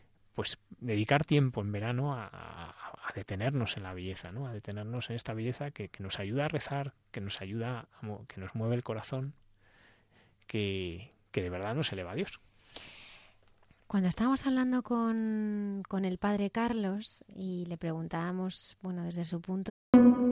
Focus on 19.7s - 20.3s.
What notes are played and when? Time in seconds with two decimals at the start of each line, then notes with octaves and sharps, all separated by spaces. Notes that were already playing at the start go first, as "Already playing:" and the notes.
19.94 B3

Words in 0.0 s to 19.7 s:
pues dedicar tiempo en verano a, detenernos en la belleza, ¿no? A detenernos en esta belleza que, nos ayuda a rezar, que nos ayuda, a, que nos mueve el corazón, que, de verdad nos eleva a Dios. Cuando estábamos hablando con, con el padre Carlos y le preguntábamos, bueno, desde su punto